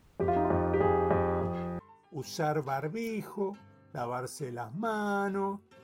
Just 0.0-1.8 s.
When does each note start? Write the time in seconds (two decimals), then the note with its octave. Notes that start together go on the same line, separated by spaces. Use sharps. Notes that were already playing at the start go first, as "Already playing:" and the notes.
0.20 F2 G4
0.28 F4
0.36 D#4
0.45 F4
0.50 F2
0.74 G4
0.81 F2 G#4
1.11 F2
1.41 F2